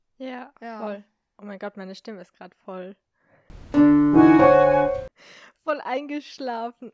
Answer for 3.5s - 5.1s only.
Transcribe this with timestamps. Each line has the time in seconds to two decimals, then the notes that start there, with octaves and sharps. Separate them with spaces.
3.74 D3 D4
4.13 E3 D#4 F#4 G#5
4.39 C5 C#5 F#5 C#6